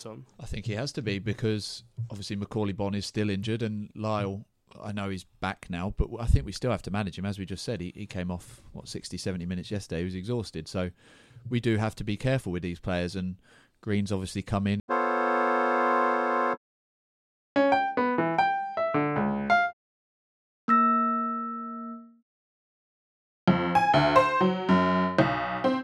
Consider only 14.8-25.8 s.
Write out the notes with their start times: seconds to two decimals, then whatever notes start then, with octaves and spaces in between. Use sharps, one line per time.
14.90 B3 F4 A4 C5 C#5
17.56 C#4
17.72 G5
17.97 B3
18.18 E3
18.38 G5
18.77 E5
18.94 D3
19.16 C#2
19.50 F5
20.68 A#3 E6 A#6
23.48 F2
23.75 G#5
23.94 D2
24.16 C5
24.41 F#3
24.69 F#2
25.19 B1
25.64 C4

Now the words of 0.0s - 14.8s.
Tom. I think he has to be because because obviously Macauley Bonne is still injured and Lyle, I know he's back now, but I think we still have to manage him. As we just said, he, he came off, what, 60, 70 minutes yesterday. He was exhausted. So we do have to be careful with these players. And Green's obviously come in.